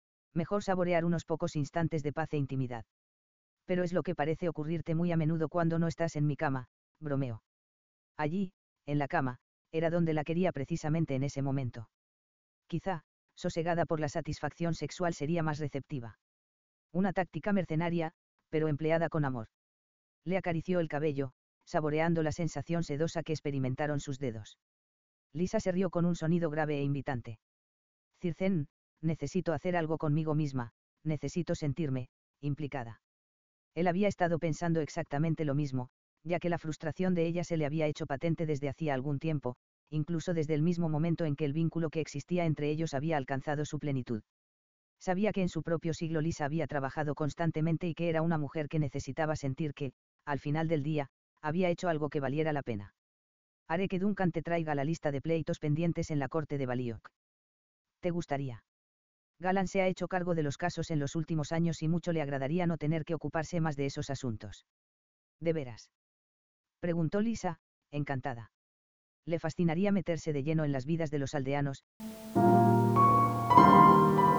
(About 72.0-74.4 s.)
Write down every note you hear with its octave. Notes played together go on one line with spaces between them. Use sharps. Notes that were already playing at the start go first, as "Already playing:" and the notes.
Already playing: A3
A#2 G3 A#3
C#6
B5
D#3 G3 A#3 C6
B5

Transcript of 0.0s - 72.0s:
mejor saborear unos pocos instantes de paz e intimidad. Pero es lo que parece ocurrirte muy a menudo cuando no estás en mi cama, bromeo. Allí, en la cama, era donde la quería precisamente en ese momento. Quizá, sosegada por la satisfacción sexual sería más receptiva. Una táctica mercenaria, pero empleada con amor. Le acarició el cabello, saboreando la sensación sedosa que experimentaron sus dedos. Lisa se rió con un sonido grave e invitante. Circen, necesito hacer algo conmigo misma, necesito sentirme, implicada. Él había estado pensando exactamente lo mismo, ya que la frustración de ella se le había hecho patente desde hacía algún tiempo, incluso desde el mismo momento en que el vínculo que existía entre ellos había alcanzado su plenitud. Sabía que en su propio siglo Lisa había trabajado constantemente y que era una mujer que necesitaba sentir que, al final del día, había hecho algo que valiera la pena. Haré que Duncan te traiga la lista de pleitos pendientes en la corte de Balioc. ¿Te gustaría? Galan se ha hecho cargo de los casos en los últimos años y mucho le agradaría no tener que ocuparse más de esos asuntos. ¿De veras? Preguntó Lisa, encantada. Le fascinaría meterse de lleno en las vidas de los aldeanos,